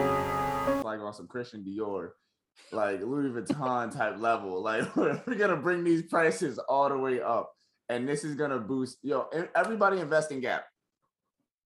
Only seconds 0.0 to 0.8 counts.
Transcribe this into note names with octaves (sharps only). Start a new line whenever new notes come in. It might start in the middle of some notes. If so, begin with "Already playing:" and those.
Already playing: F2 C#3 F#3 G#5
C#4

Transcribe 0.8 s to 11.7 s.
like on some Christian Dior, like Louis Vuitton type level. Like we're gonna bring these prices all the way up, and this is gonna boost. Yo, everybody invest in Gap.